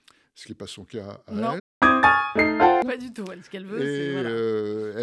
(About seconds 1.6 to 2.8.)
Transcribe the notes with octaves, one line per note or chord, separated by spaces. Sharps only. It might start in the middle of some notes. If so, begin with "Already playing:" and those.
C4 E4 C5 D6 D#6 G#6
G#5 C#6 D#6 F6 A6
A3 D#4 C7
F4 A4 C5 F#5 G5 A5